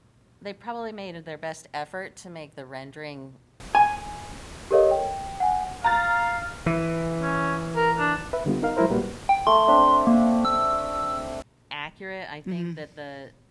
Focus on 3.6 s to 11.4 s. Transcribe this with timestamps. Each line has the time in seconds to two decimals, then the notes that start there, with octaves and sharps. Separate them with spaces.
3.75 G#5
4.71 G4 A4 A#4 C#5 D#5 F5
4.91 G5
5.40 F#5 G#5
5.84 F5 A#5 A6
6.66 E3
7.22 C#4
7.76 A#4
7.99 D4
8.33 B4 E5
8.46 D3 G3 B3 F4
8.62 D#4 A#4 F5
8.77 F#3 G#3 E4 A#4 C5
8.90 A#2 G3 A#3 F#4 B4
9.29 G5
9.47 A3 C6
9.68 C4 D4 E5
10.07 A#3
10.45 E6